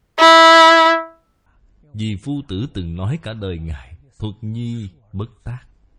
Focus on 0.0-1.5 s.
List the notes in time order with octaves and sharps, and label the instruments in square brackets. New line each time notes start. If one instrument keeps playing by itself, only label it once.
[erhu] E4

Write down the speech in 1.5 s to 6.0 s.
Vì phu tử từng nói cả đời ngài, thuật nhi bất tác.